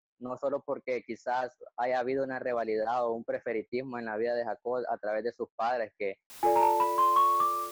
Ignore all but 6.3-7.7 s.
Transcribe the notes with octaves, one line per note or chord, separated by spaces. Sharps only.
F4 A4 D5 G#5
A#5
A5
B5
C6
C#6
D6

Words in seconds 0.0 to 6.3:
no solo porque quizás haya habido una rivalidad o un preferitismo en la vida de Jacob a través de sus padres, que